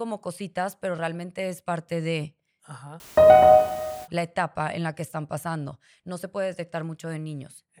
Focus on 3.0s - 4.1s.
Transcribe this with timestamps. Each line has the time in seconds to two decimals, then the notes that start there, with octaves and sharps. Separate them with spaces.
3.17 D#5
3.30 F#5
3.42 D#5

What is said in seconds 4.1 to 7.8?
la etapa en la que están pasando. No se puede detectar mucho de niños.